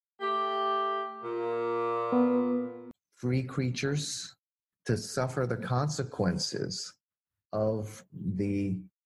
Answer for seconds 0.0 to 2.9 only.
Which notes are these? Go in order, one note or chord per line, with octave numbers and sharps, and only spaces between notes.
A3 G4
A#2
B3